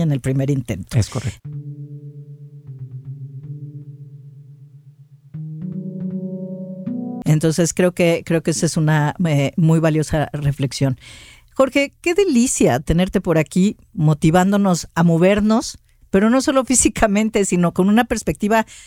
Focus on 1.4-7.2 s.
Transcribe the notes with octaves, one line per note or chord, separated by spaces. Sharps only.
D3
C#3
C3
B2
C3
C#3
D3
D3
D#3
F#3
G3
F#3
G3
A3 B3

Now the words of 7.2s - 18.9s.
Entonces creo que, creo que esa es una eh, muy valiosa reflexión. Jorge, qué delicia tenerte por aquí motivándonos a movernos, pero no solo físicamente, sino con una perspectiva,